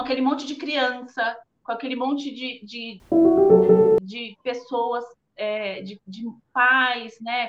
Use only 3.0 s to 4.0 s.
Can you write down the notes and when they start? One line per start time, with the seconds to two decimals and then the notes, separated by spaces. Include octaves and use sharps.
3.12 E4
3.25 F#4
3.37 G4
3.50 F#3 A4
3.68 F#3 A4